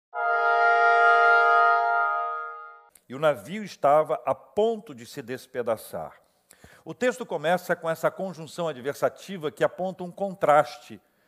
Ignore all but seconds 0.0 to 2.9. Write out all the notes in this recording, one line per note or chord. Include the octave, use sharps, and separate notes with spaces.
G#4 A#4 D#5 F5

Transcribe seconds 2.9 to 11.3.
e o navio estava a ponto de se despedaçar. O texto começa com essa conjunção adversativa que aponta um contraste